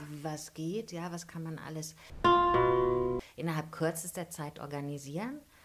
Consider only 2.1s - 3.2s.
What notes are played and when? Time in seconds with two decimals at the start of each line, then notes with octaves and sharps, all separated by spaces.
2.24 F4
2.54 B2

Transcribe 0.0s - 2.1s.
was geht, ja, was kann man alles